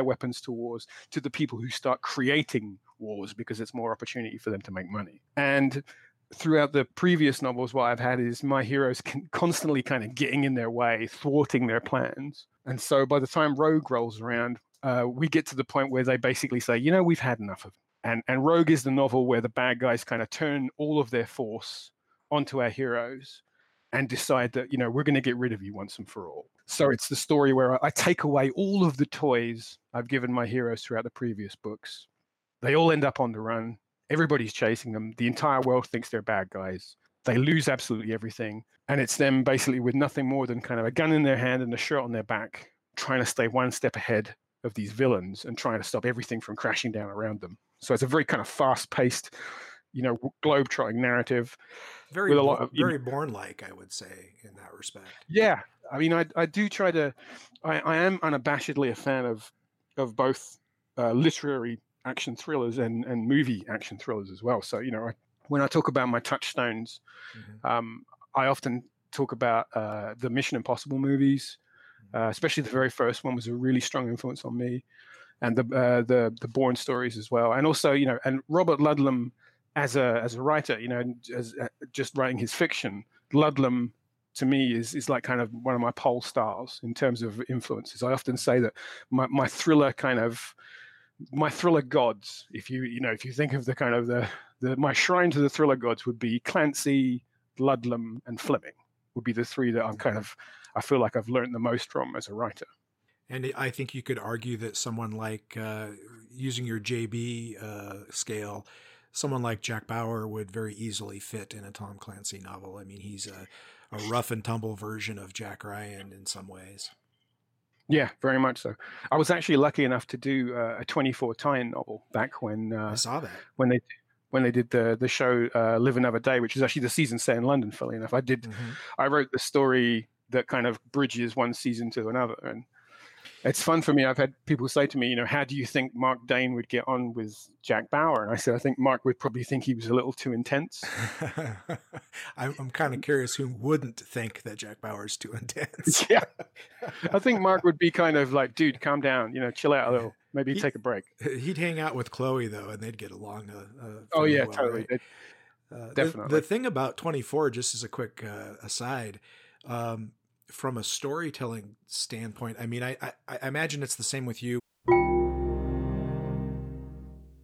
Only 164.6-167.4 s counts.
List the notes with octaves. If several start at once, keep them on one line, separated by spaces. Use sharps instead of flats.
C2 C3 D#3 F4 G5